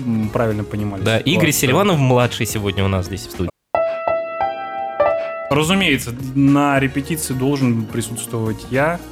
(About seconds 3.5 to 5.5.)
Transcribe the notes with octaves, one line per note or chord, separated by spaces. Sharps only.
E5
E5
G5
D5
E5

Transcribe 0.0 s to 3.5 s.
правильно понимали. Да, Игорь Селиванов младший сегодня у нас здесь в студии.